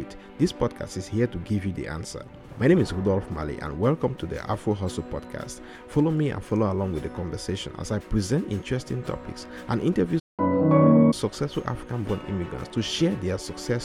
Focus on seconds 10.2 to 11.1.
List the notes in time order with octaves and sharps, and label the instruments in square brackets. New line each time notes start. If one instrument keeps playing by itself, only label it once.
[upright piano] F#2 B4 B5
D#3
C#5 C#6
A#3